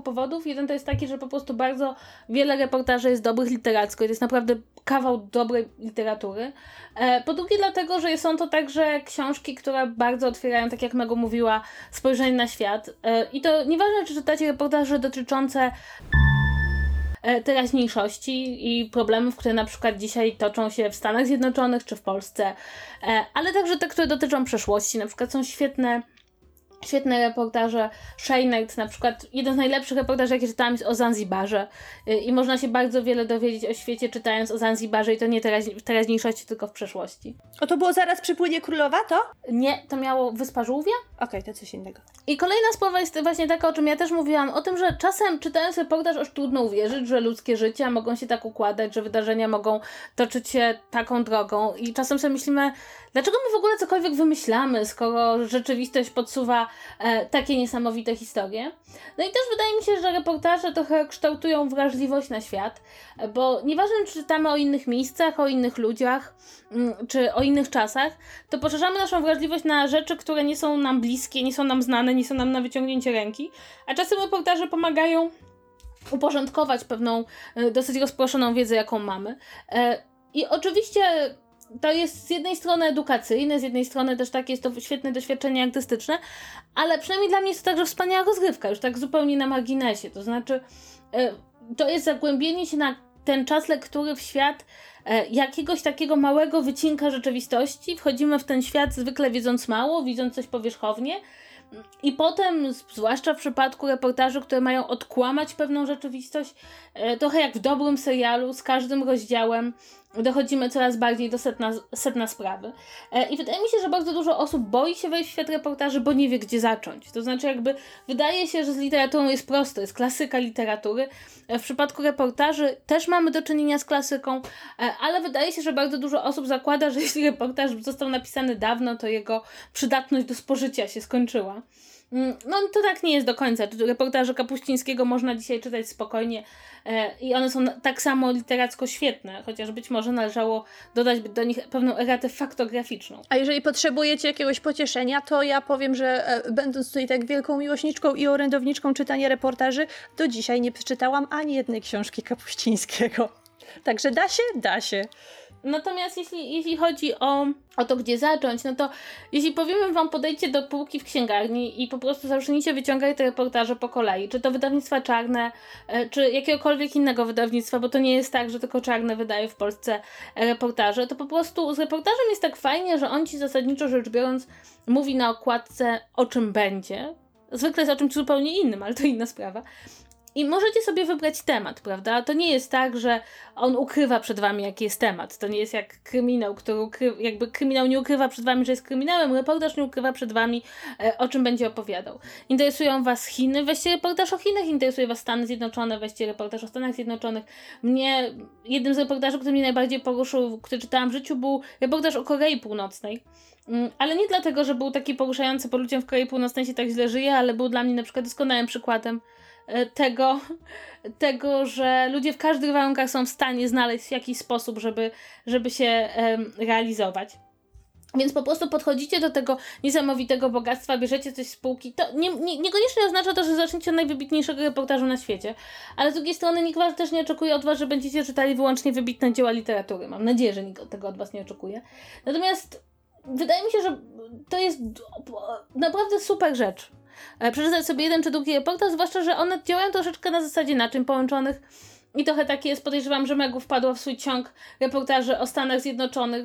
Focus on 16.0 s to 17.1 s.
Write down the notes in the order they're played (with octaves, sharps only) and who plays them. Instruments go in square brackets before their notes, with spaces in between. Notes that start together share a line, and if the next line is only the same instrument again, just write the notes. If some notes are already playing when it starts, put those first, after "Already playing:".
[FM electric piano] C#2 A6